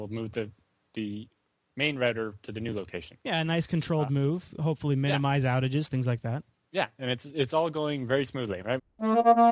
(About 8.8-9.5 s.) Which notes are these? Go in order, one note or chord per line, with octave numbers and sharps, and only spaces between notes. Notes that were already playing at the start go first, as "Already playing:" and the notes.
A3
A#3
A#3
A#3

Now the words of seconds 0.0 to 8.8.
we'll move the the main router to the new location. Yeah, a nice controlled move. Hopefully minimize outages, things like that. Yeah, and it's it's all going very smoothly, right?